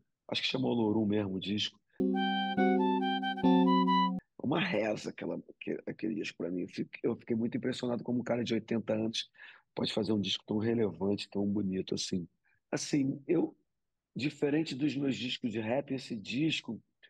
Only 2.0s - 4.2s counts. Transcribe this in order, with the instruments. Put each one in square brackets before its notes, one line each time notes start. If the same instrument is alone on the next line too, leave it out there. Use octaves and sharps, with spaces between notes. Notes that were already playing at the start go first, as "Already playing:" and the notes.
Already playing: [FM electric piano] G3 C4 F#4
[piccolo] G5
[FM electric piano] G3 C4 F#4 [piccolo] F#5
[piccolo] A5
G5
G5
G5
[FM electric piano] F#3 C4 F#4 [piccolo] A5
[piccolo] B5
B5